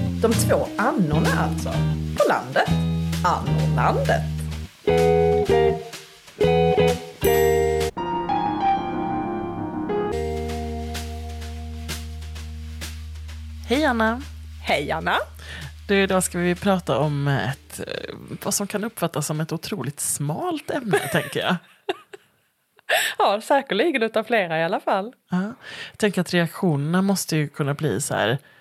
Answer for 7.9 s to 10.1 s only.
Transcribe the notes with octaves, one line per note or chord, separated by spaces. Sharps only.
F3 A#5
F3
G#2 G#5
G#2
F3 G5
F3
G#2
G#2
F3
F3
G#2
G#2
F3 G#4